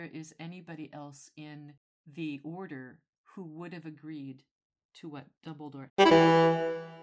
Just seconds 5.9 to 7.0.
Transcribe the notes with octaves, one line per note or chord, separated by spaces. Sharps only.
G3
E4
E3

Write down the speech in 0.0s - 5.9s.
is anybody else in the order who would have agreed to what Dumbledore